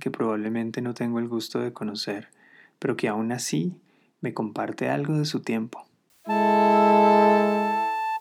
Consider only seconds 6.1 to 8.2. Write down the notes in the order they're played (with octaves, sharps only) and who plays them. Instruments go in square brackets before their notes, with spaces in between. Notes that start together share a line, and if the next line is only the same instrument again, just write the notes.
[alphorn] G#3 [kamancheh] E4 A4 [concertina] A5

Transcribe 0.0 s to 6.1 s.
que probablemente no tengo el gusto de conocer, pero que aún así me comparte algo de su tiempo?